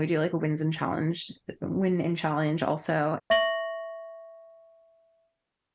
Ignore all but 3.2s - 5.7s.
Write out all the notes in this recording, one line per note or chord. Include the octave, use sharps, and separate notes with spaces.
E5 C#6 A#6 F#7